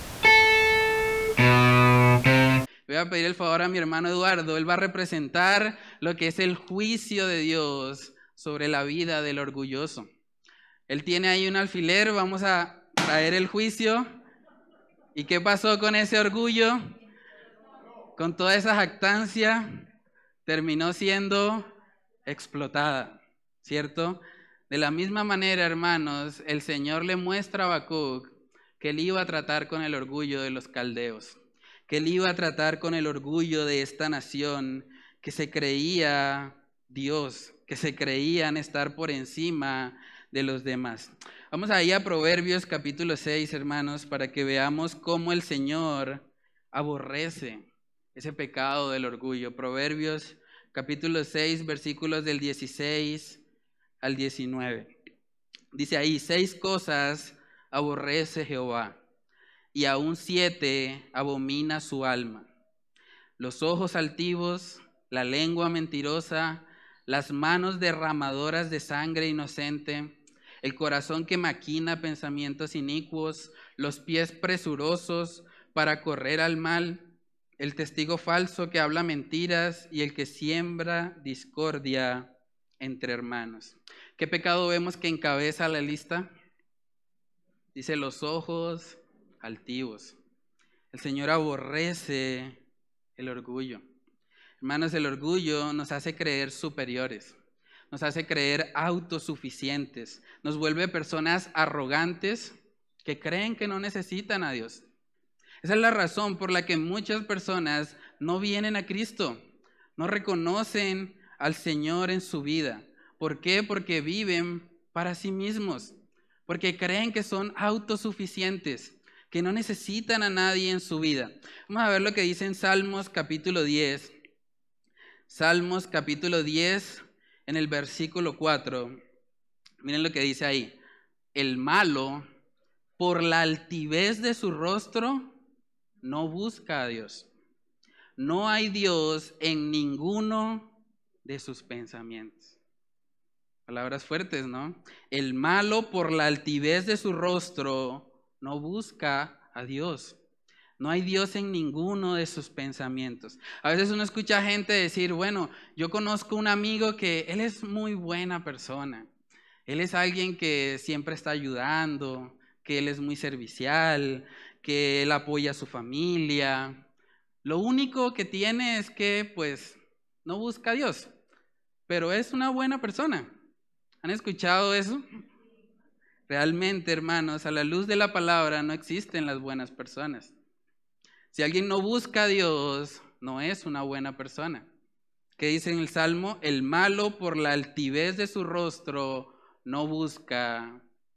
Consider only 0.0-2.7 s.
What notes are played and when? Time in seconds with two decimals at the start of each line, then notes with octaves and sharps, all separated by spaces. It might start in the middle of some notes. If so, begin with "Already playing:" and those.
0.25 A4
1.39 B2
2.26 C3